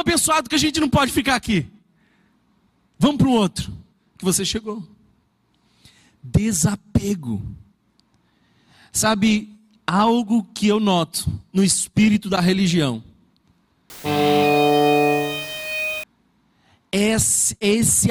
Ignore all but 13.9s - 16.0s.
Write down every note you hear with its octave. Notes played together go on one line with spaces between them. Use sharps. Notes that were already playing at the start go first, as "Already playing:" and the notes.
G2 D3 C5
D#5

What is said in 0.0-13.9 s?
abençoado que a gente não pode ficar aqui. Vamos para o outro. Que você chegou. Desapego. Sabe, algo que eu noto no espírito da religião